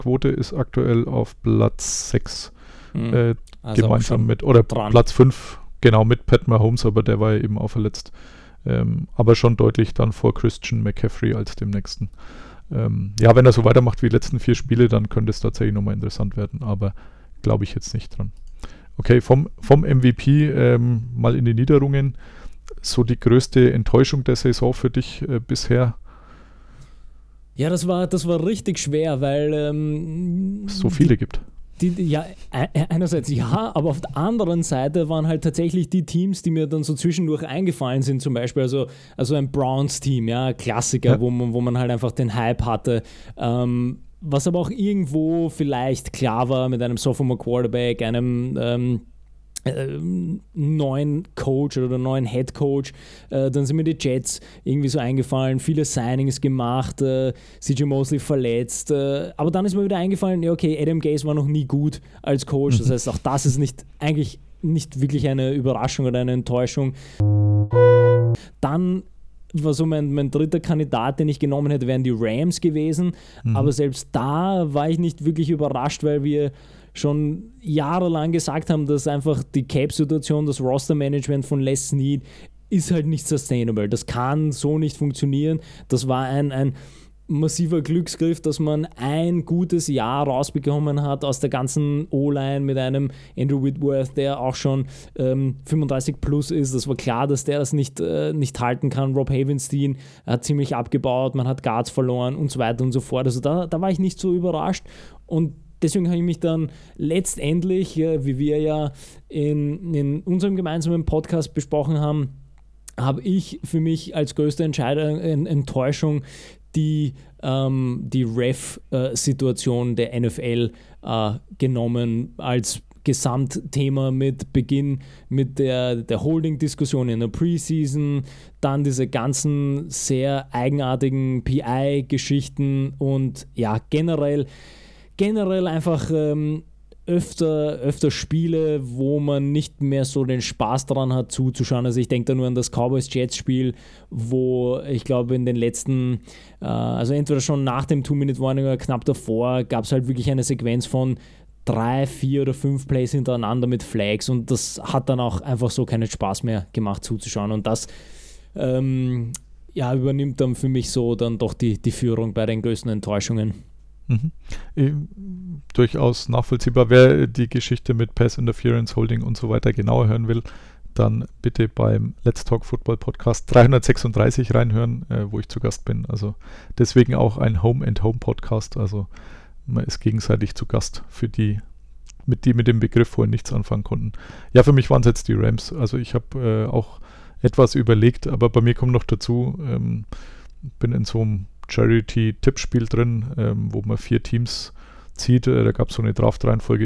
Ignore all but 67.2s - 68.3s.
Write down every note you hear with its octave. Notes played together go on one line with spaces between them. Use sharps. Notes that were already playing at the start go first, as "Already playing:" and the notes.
Already playing: G#2
A#2 B4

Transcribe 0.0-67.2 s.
Quote, ist aktuell auf Platz 6 mhm. äh, also gemeinsam mit, oder dran. Platz 5, genau mit Pat Mahomes, aber der war ja eben auch verletzt. Ähm, aber schon deutlich dann vor Christian McCaffrey als dem nächsten. Ähm, ja, wenn er so weitermacht wie die letzten vier Spiele, dann könnte es tatsächlich nochmal interessant werden, aber glaube ich jetzt nicht dran. Okay, vom, vom MVP ähm, mal in die Niederungen. So die größte Enttäuschung der Saison für dich äh, bisher? Ja, das war, das war richtig schwer, weil ähm, es so viele die, gibt. Die, ja, e, e, einerseits ja, aber auf der anderen Seite waren halt tatsächlich die Teams, die mir dann so zwischendurch eingefallen sind, zum Beispiel also, also ein Browns-Team, ja, Klassiker, ja. Wo, man, wo man halt einfach den Hype hatte. Ähm, was aber auch irgendwo vielleicht klar war mit einem Sophomore Quarterback, einem ähm, äh, neuen Coach oder neuen Head Coach. Äh, dann sind mir die Jets irgendwie so eingefallen, viele Signings gemacht, äh, CJ Mosley verletzt. Äh, aber dann ist mir wieder eingefallen, ja, okay, Adam Gaze war noch nie gut als Coach. Das mhm. heißt, auch das ist nicht eigentlich nicht wirklich eine Überraschung oder eine Enttäuschung.